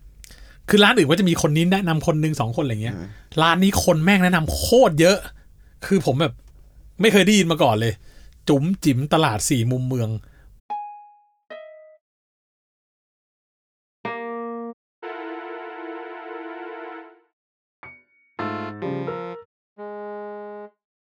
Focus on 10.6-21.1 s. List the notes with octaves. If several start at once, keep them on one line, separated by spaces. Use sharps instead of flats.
G#5
D#5 E5
A#3
E4 F4 A4 A#4 F#5
C#7
G#2 A3 F4 E6 A6
C#3 F3 G3
A#4 E6
G#3